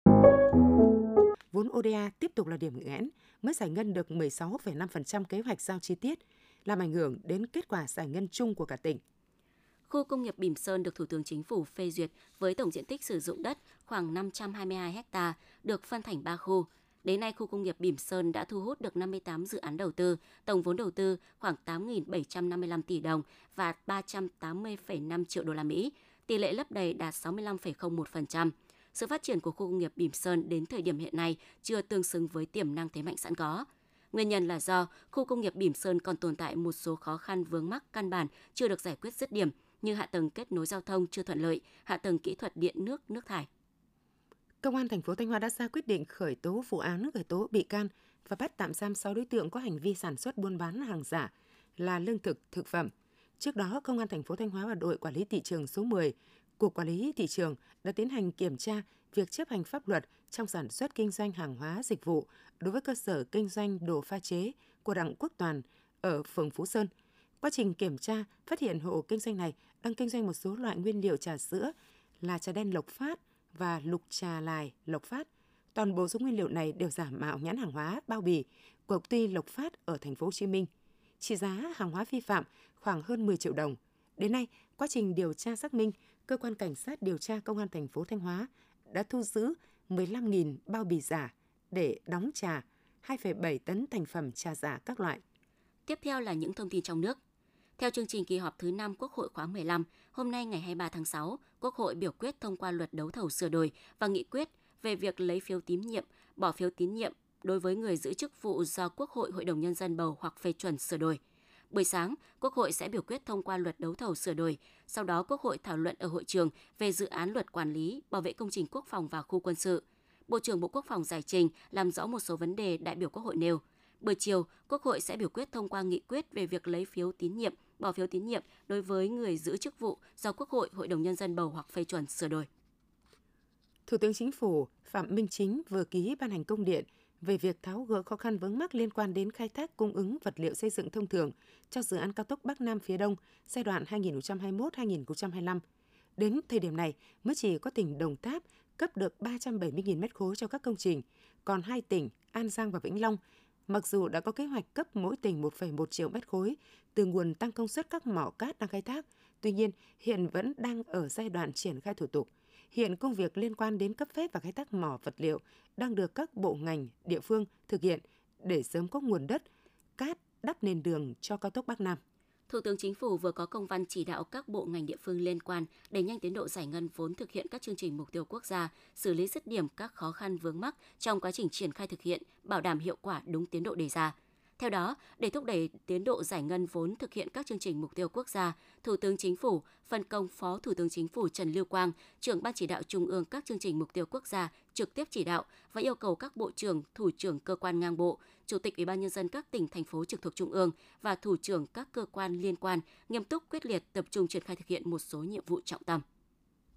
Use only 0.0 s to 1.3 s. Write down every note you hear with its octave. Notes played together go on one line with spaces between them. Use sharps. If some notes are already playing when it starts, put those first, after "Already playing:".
G#1
C#5
E2
A3
G#4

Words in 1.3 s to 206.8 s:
vốn ODA tiếp tục là điểm nghẽn, mới giải ngân được 16,5% kế hoạch giao chi tiết, làm ảnh hưởng đến kết quả giải ngân chung của cả tỉnh. Khu công nghiệp Bỉm Sơn được Thủ tướng Chính phủ phê duyệt với tổng diện tích sử dụng đất khoảng 522 ha, được phân thành 3 khu, Đến nay, khu công nghiệp Bỉm Sơn đã thu hút được 58 dự án đầu tư, tổng vốn đầu tư khoảng 8.755 tỷ đồng và 380,5 triệu đô la Mỹ. Tỷ lệ lấp đầy đạt 65,01%. Sự phát triển của khu công nghiệp Bỉm Sơn đến thời điểm hiện nay chưa tương xứng với tiềm năng thế mạnh sẵn có. Nguyên nhân là do khu công nghiệp Bỉm Sơn còn tồn tại một số khó khăn vướng mắc căn bản chưa được giải quyết dứt điểm như hạ tầng kết nối giao thông chưa thuận lợi, hạ tầng kỹ thuật điện nước, nước thải. Công an thành phố Thanh Hóa đã ra quyết định khởi tố vụ án khởi tố bị can và bắt tạm giam 6 đối tượng có hành vi sản xuất buôn bán hàng giả là lương thực, thực phẩm. Trước đó, Công an thành phố Thanh Hóa và đội quản lý thị trường số 10, Cục Quản lý thị trường đã tiến hành kiểm tra việc chấp hành pháp luật trong sản xuất kinh doanh hàng hóa dịch vụ đối với cơ sở kinh doanh đồ pha chế của Đặng Quốc Toàn ở phường Phú Sơn. Quá trình kiểm tra, phát hiện hộ kinh doanh này đang kinh doanh một số loại nguyên liệu trà sữa là trà đen lộc phát, và lục trà lài, lộc phát. Toàn bộ số nguyên liệu này đều giả mạo nhãn hàng hóa bao bì của công ty Lộc Phát ở thành phố Hồ Chí Minh. Trị giá hàng hóa vi phạm khoảng hơn 10 triệu đồng. Đến nay, quá trình điều tra xác minh, cơ quan cảnh sát điều tra công an thành phố Thanh Hóa đã thu giữ 15.000 bao bì giả để đóng trà, 2,7 tấn thành phẩm trà giả các loại. Tiếp theo là những thông tin trong nước. Theo chương trình kỳ họp thứ 5 Quốc hội khóa 15, hôm nay ngày 23 tháng 6, Quốc hội biểu quyết thông qua luật đấu thầu sửa đổi và nghị quyết về việc lấy phiếu tín nhiệm, bỏ phiếu tín nhiệm đối với người giữ chức vụ do Quốc hội Hội đồng Nhân dân bầu hoặc phê chuẩn sửa đổi. Buổi sáng, Quốc hội sẽ biểu quyết thông qua luật đấu thầu sửa đổi. Sau đó, Quốc hội thảo luận ở hội trường về dự án luật quản lý, bảo vệ công trình quốc phòng và khu quân sự. Bộ trưởng Bộ Quốc phòng giải trình làm rõ một số vấn đề đại biểu Quốc hội nêu. Buổi chiều, Quốc hội sẽ biểu quyết thông qua nghị quyết về việc lấy phiếu tín nhiệm bỏ phiếu tín nhiệm đối với người giữ chức vụ do Quốc hội, Hội đồng Nhân dân bầu hoặc phê chuẩn sửa đổi. Thủ tướng Chính phủ Phạm Minh Chính vừa ký ban hành công điện về việc tháo gỡ khó khăn vướng mắc liên quan đến khai thác cung ứng vật liệu xây dựng thông thường cho dự án cao tốc Bắc Nam phía Đông giai đoạn 2021-2025. Đến thời điểm này, mới chỉ có tỉnh Đồng Tháp cấp được 370.000 mét khối cho các công trình, còn hai tỉnh An Giang và Vĩnh Long Mặc dù đã có kế hoạch cấp mỗi tỉnh 1,1 triệu mét khối từ nguồn tăng công suất các mỏ cát đang khai thác, tuy nhiên hiện vẫn đang ở giai đoạn triển khai thủ tục. Hiện công việc liên quan đến cấp phép và khai thác mỏ vật liệu đang được các bộ ngành, địa phương thực hiện để sớm có nguồn đất, cát đắp nền đường cho cao tốc Bắc Nam. Thủ tướng Chính phủ vừa có công văn chỉ đạo các bộ ngành địa phương liên quan đẩy nhanh tiến độ giải ngân vốn thực hiện các chương trình mục tiêu quốc gia, xử lý dứt điểm các khó khăn vướng mắc trong quá trình triển khai thực hiện, bảo đảm hiệu quả đúng tiến độ đề ra. Theo đó, để thúc đẩy tiến độ giải ngân vốn thực hiện các chương trình mục tiêu quốc gia, Thủ tướng Chính phủ phân công Phó Thủ tướng Chính phủ Trần Lưu Quang, trưởng ban chỉ đạo trung ương các chương trình mục tiêu quốc gia trực tiếp chỉ đạo và yêu cầu các bộ trưởng, thủ trưởng cơ quan ngang bộ, chủ tịch Ủy ban nhân dân các tỉnh thành phố trực thuộc trung ương và thủ trưởng các cơ quan liên quan nghiêm túc quyết liệt tập trung triển khai thực hiện một số nhiệm vụ trọng tâm.